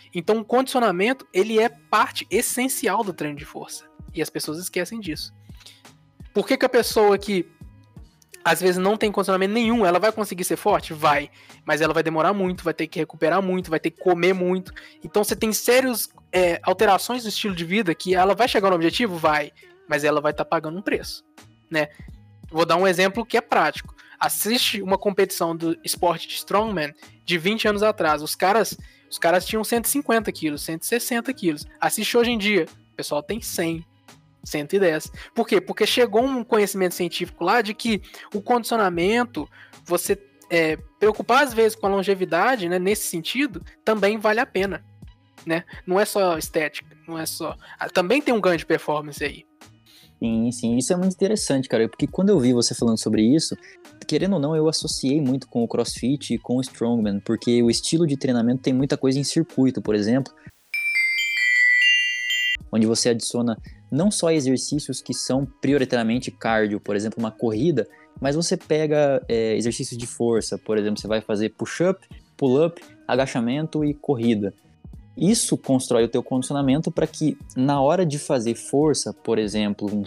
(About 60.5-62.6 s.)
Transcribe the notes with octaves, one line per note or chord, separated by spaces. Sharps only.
D7
C7
G7
B6
B6
F7
G7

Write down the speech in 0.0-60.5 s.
Então, o condicionamento, ele é parte essencial do treino de força. E as pessoas esquecem disso. Por que, que a pessoa que às vezes não tem condicionamento nenhum, ela vai conseguir ser forte? Vai. Mas ela vai demorar muito, vai ter que recuperar muito, vai ter que comer muito. Então você tem sérias é, alterações do estilo de vida que ela vai chegar no objetivo? Vai. Mas ela vai estar tá pagando um preço. Né? Vou dar um exemplo que é prático. Assiste uma competição do esporte de Strongman de 20 anos atrás. Os caras os caras tinham 150 quilos, 160 quilos. Assiste hoje em dia, o pessoal tem 100, 110. Por quê? Porque chegou um conhecimento científico lá de que o condicionamento, você é, preocupar às vezes com a longevidade, né, nesse sentido, também vale a pena. Né? Não é só estética, não é só. Ah, também tem um ganho de performance aí. Sim, sim, isso é muito interessante, cara, porque quando eu vi você falando sobre isso, querendo ou não, eu associei muito com o CrossFit e com o Strongman, porque o estilo de treinamento tem muita coisa em circuito, por exemplo,